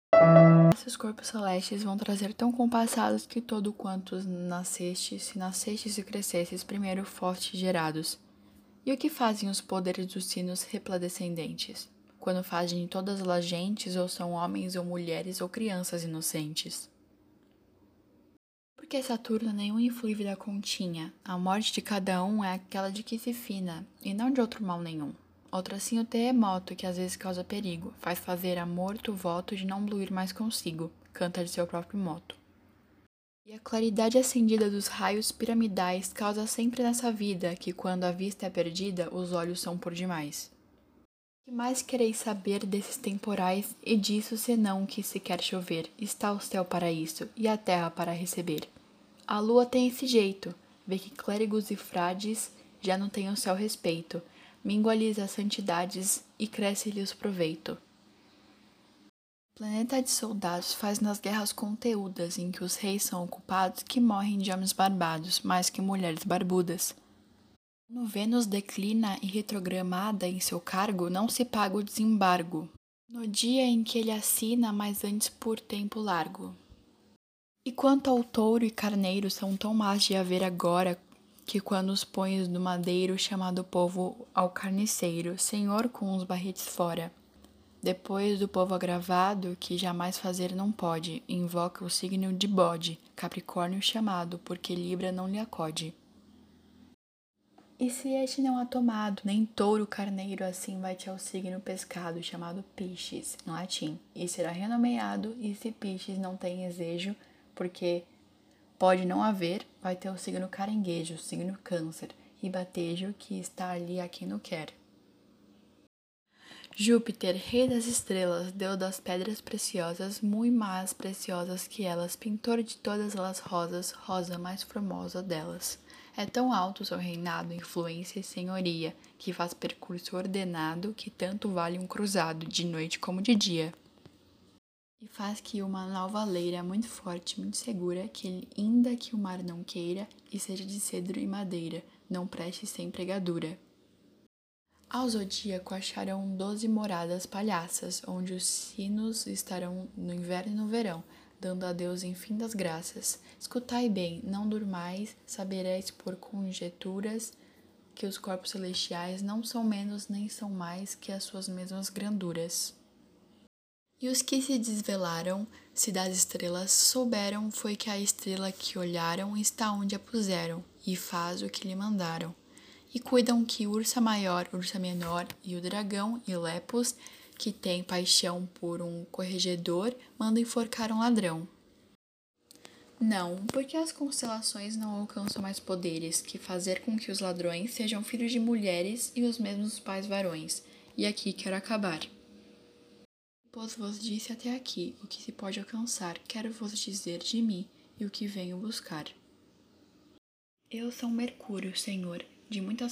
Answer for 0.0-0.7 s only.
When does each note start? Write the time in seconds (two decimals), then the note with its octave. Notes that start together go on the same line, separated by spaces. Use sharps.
0.13 E5
0.20 E3
0.36 E5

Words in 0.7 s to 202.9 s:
os corpos celestes vão trazer tão compassados que todo quantos nascestes, se nascestes e crescestes, primeiro fostes gerados. E o que fazem os poderes dos sinos repladescendentes, quando fazem todas as gentes, ou são homens ou mulheres ou crianças inocentes? Porque Saturno nenhum influível continha, a morte de cada um é aquela de que se fina, e não de outro mal nenhum. Outro assim o terremoto, que às vezes causa perigo, faz fazer a morto o voto de não bluir mais consigo, canta de seu próprio moto. E a claridade acendida dos raios piramidais causa sempre nessa vida que, quando a vista é perdida, os olhos são por demais. Que mais quereis saber desses temporais e disso senão que se quer chover, está o céu para isso e a terra para receber. A lua tem esse jeito, vê que clérigos e frades já não têm o seu respeito, mingua-lhes as santidades e cresce-lhes o proveito. Planeta de soldados faz nas guerras conteúdas em que os reis são ocupados que morrem de homens barbados mais que mulheres barbudas. No Vênus declina e retrogramada em seu cargo, não se paga o desembargo. No dia em que ele assina, mas antes por tempo largo. E quanto ao touro e carneiro são tão más de haver agora que quando os pões do madeiro chamado povo ao carniceiro, senhor com os barretes fora. Depois do povo agravado, que jamais fazer não pode, invoca o signo de bode, Capricórnio chamado, porque Libra não lhe acode. E se este não há tomado, nem touro carneiro, assim vai-te ao signo pescado, chamado Pisces, em latim, e será renomeado, e se Pisces não tem desejo, porque pode não haver, vai ter o signo caranguejo, o signo câncer, e batejo que está ali a quem não quer. Júpiter, rei das estrelas, deu das pedras preciosas, muito mais preciosas que elas, pintor de todas elas rosas, rosa mais formosa delas. É tão alto seu reinado, influência e senhoria, que faz percurso ordenado que tanto vale um cruzado, de noite como de dia e faz que uma nova leira muito forte, muito segura, que ainda que o mar não queira, e seja de cedro e madeira, não preste sem pregadura. Ao zodíaco acharão doze moradas palhaças, onde os sinos estarão no inverno e no verão, dando a Deus das graças. Escutai bem, não durmais, sabereis por conjeturas que os corpos celestiais não são menos nem são mais que as suas mesmas granduras. E os que se desvelaram, se das estrelas souberam, foi que a estrela que olharam está onde a puseram, e faz o que lhe mandaram. E cuidam que ursa maior, ursa menor, e o dragão e Lepos, que tem paixão por um corregedor, mandam enforcar um ladrão. Não, porque as constelações não alcançam mais poderes que fazer com que os ladrões sejam filhos de mulheres e os mesmos pais varões. E aqui quero acabar. Pois vos disse até aqui o que se pode alcançar, quero vos dizer de mim e o que venho buscar. Eu sou Mercúrio, Senhor, de muitas